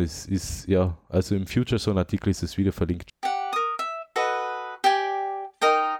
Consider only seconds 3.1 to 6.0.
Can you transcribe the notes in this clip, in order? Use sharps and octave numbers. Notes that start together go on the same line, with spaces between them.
G4 F#5
A#4 D#6
E5
F#4 A4 B4 D#5
G4 D5 G5 G#5
D#4 A#4 D#5 G5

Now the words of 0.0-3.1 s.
Das ist ja, also im Future Zone Artikel ist das Video verlinkt.